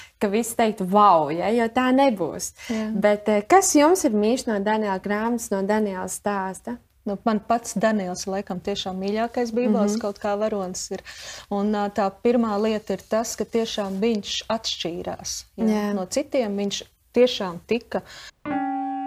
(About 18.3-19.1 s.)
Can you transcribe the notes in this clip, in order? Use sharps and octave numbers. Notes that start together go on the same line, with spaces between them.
D4
C#4 G5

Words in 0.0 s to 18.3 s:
ka visi teiktu, wow, ja, jo tā nebūs. Jā. Bet eh, kas jums ir mīļš no Daniela grāmatas, no Daniela stāsta? Nu, man pats Daniels, laikam, tiešām mīļākais Bībeles mm -hmm. kaut kā varonis ir. Un tā pirmā lieta ir tas, ka tiešām viņš atšķīrās jā, jā. no citiem. Viņš tiešām tika